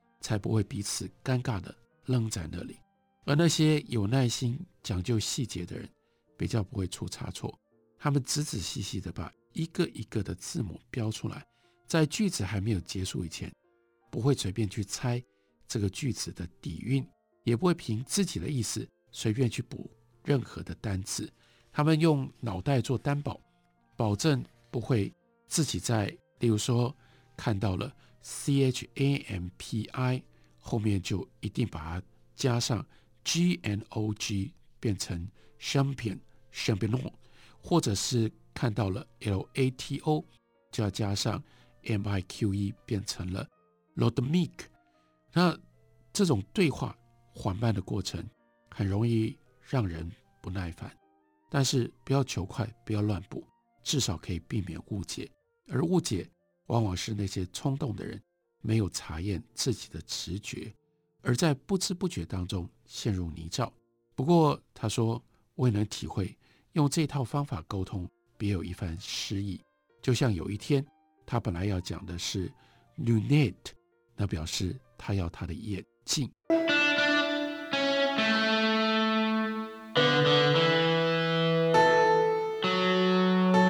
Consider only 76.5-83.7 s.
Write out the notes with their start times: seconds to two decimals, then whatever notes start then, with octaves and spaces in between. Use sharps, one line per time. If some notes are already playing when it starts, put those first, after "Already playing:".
Already playing: E4
76.69 D4
76.98 D4
77.73 C#4
78.18 A3
79.97 D3 B3
80.26 D3
80.56 E3
81.74 A4
82.64 F#3
83.54 A4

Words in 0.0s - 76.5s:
才不会彼此尴尬的愣在那里。而那些有耐心、讲究细节的人，比较不会出差错。他们仔仔细细的把一个一个的字母标出来，在句子还没有结束以前，不会随便去猜这个句子的底蕴，也不会凭自己的意思随便去补任何的单词。他们用脑袋做担保。保证不会自己在，例如说 看到了 C H A M P I 后面就一定把它加上 G N O G 变成 champion champion，或者是看到了 L A T O 就要加上 M I Q E 变成了 LODMIQ。那这种对话缓慢的过程很容易让人不耐烦，但是不要求快，不要乱补。至少可以避免误解，而误解往往是那些冲动的人没有查验自己的直觉，而在不知不觉当中陷入泥沼。不过他说，我也能体会用这套方法沟通别有一番诗意。就像有一天他本来要讲的是 lunete 那表示他要他的眼镜，